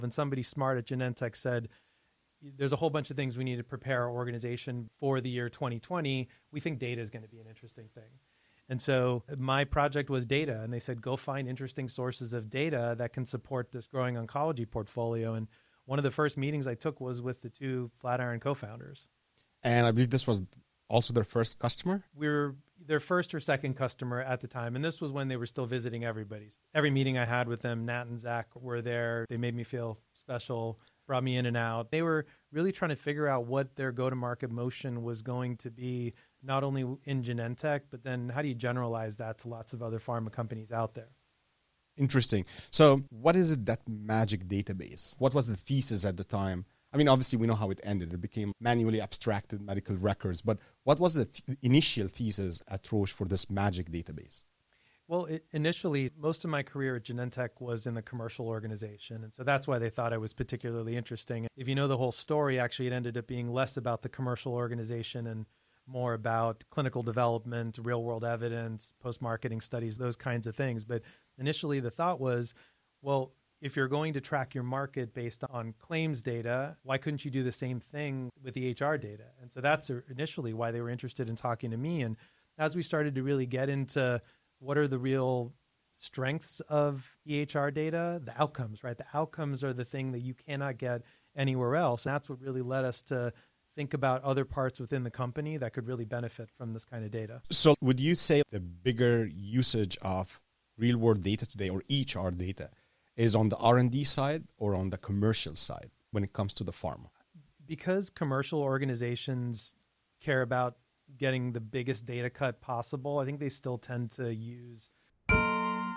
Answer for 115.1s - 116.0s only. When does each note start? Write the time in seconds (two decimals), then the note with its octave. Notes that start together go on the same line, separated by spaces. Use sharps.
115.29 F#3 A#3 A4 D#5 A#5 C6 F6 D7